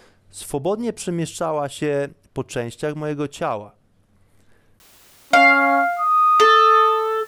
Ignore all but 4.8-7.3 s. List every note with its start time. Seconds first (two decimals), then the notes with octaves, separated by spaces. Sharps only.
5.33 C#4 F5
5.99 D#6
6.40 A4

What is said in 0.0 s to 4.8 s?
swobodnie przemieszczała się po częściach mojego ciała.